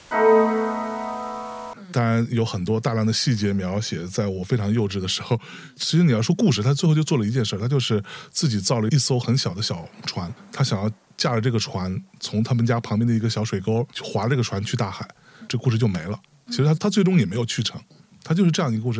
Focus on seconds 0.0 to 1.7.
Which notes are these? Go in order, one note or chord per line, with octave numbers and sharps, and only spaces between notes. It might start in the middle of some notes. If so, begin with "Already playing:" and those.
A3 B3 D#4 B4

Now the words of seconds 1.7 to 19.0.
当然有很多大量的细节描写，在我非常幼稚的时候。其实你要说故事，他最后就做了一件事，他就是自己造了一艘很小的小船，他想要驾着这个船从他们家旁边的一个小水沟划这个船去大海，这故事就没了。其实他他最终也没有去成，他就是这样一个故事。